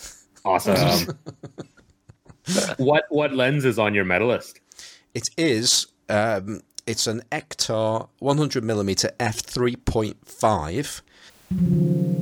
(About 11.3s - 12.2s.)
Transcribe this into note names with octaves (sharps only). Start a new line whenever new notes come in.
F#3
F3
C#3
D#3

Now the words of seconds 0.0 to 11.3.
Awesome. what what lens is on your medalist? It is. Um, it's an Ektar 100 millimeter f 3.5,